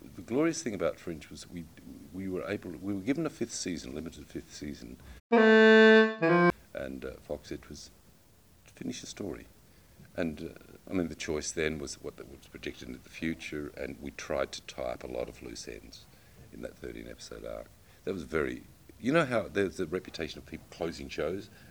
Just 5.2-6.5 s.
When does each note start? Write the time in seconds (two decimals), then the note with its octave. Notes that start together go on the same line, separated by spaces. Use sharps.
5.32 A#3
5.37 A3
6.22 E3
6.29 F3